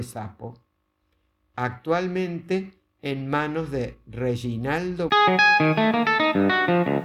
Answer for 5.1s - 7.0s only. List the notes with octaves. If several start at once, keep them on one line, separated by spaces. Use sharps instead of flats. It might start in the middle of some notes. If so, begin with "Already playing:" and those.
G#4
F#3
G#5
D#3
A3
A#3
A4
D#4
G2
F#4
F3
C#2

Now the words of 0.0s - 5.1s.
sapo, actualmente en manos de Reginaldo